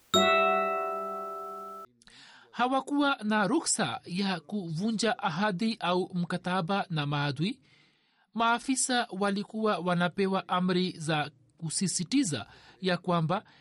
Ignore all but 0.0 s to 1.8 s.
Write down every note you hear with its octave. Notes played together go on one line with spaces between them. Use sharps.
G3 F#4 E5 E6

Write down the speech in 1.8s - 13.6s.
Hawakuwa na ruksa ya kuvunja ahadi au mkataba na maadui. Maafisa walikuwa wanapewa amri za kusisitiza ya kwamba